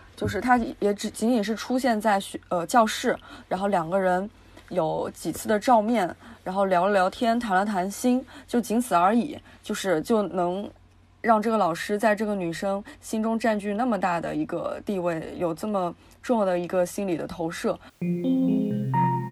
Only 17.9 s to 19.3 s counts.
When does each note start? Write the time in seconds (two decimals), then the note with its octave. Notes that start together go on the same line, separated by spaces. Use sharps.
18.02 F3
18.24 C4
18.48 G#3
18.71 C3
18.94 F3 A#5